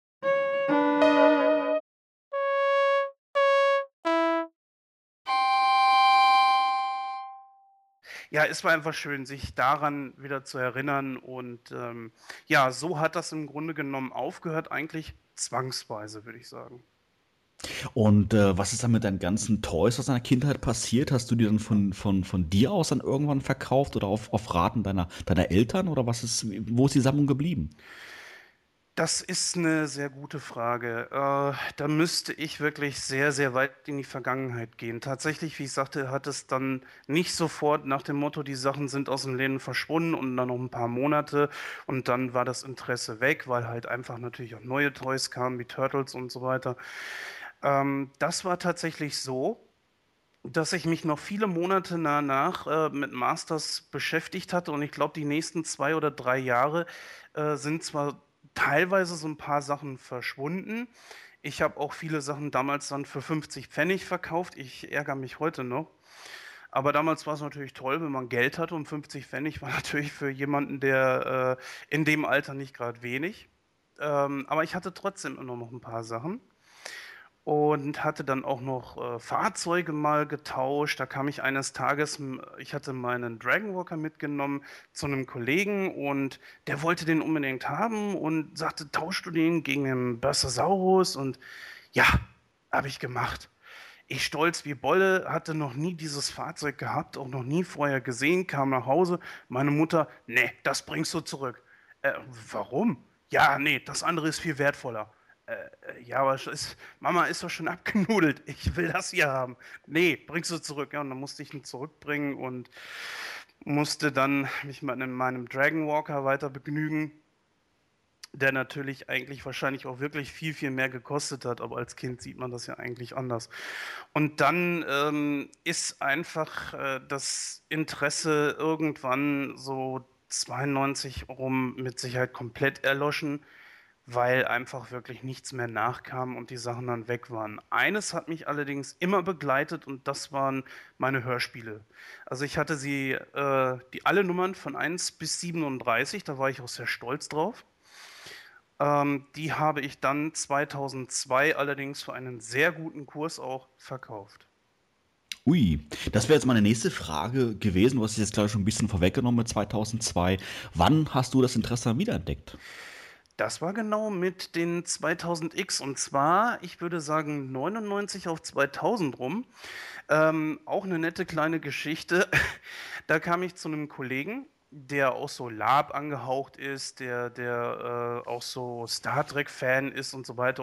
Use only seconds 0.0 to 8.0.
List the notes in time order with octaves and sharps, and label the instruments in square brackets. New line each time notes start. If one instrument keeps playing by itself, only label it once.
[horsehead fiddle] C#5
D4 B4
[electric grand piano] D#5
[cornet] C#5
C#5
E4
[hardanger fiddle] G5 C6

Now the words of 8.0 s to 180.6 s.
ja, es war einfach schön, sich daran wieder zu erinnern. Und ähm, ja, so hat das im Grunde genommen aufgehört, eigentlich zwangsweise, würde ich sagen. Und äh, was ist dann mit deinen ganzen Toys aus deiner Kindheit passiert? Hast du die dann von, von, von dir aus dann irgendwann verkauft oder auf, auf Raten deiner, deiner Eltern? Oder was ist, wo ist die Sammlung geblieben? Das ist eine sehr gute Frage. Äh, da müsste ich wirklich sehr, sehr weit in die Vergangenheit gehen. Tatsächlich, wie ich sagte, hat es dann nicht sofort nach dem Motto, die Sachen sind aus den Läden verschwunden und dann noch ein paar Monate und dann war das Interesse weg, weil halt einfach natürlich auch neue Toys kamen, wie Turtles und so weiter. Ähm, das war tatsächlich so, dass ich mich noch viele Monate danach äh, mit Masters beschäftigt hatte und ich glaube, die nächsten zwei oder drei Jahre äh, sind zwar teilweise so ein paar Sachen verschwunden. Ich habe auch viele Sachen damals dann für 50 Pfennig verkauft. Ich ärgere mich heute noch. Aber damals war es natürlich toll, wenn man Geld hatte und 50 Pfennig war natürlich für jemanden, der äh, in dem Alter nicht gerade wenig. Ähm, aber ich hatte trotzdem immer noch ein paar Sachen und hatte dann auch noch äh, Fahrzeuge mal getauscht. Da kam ich eines Tages, ich hatte meinen Dragonwalker mitgenommen zu einem Kollegen und der wollte den unbedingt haben und sagte, tauschst du den gegen den Bersasaurus? Und ja, habe ich gemacht. Ich stolz wie Bolle, hatte noch nie dieses Fahrzeug gehabt, auch noch nie vorher gesehen, kam nach Hause. Meine Mutter, nee, das bringst du zurück. Äh, warum? Ja, nee, das andere ist viel wertvoller. Äh, ja, aber ist, Mama ist doch schon abgenudelt. Ich will das hier haben. Nee, bringst du zurück. Ja, und dann musste ich ihn zurückbringen und musste dann mich mit meinem Dragon Walker weiter begnügen, der natürlich eigentlich wahrscheinlich auch wirklich viel, viel mehr gekostet hat, aber als Kind sieht man das ja eigentlich anders. Und dann ähm, ist einfach äh, das Interesse irgendwann so 92 rum mit Sicherheit komplett erloschen weil einfach wirklich nichts mehr nachkam und die Sachen dann weg waren. Eines hat mich allerdings immer begleitet und das waren meine Hörspiele. Also ich hatte sie, äh, die alle Nummern von 1 bis 37, da war ich auch sehr stolz drauf. Ähm, die habe ich dann 2002 allerdings für einen sehr guten Kurs auch verkauft. Ui, das wäre jetzt meine nächste Frage gewesen. Hast es jetzt, glaube ich, schon ein bisschen vorweggenommen mit 2002. Wann hast du das Interesse wiederentdeckt? Das war genau mit den 2000X und zwar, ich würde sagen 99 auf 2000 rum. Ähm, auch eine nette kleine Geschichte. Da kam ich zu einem Kollegen, der auch so Lab angehaucht ist, der, der äh, auch so Star Trek-Fan ist und so weiter.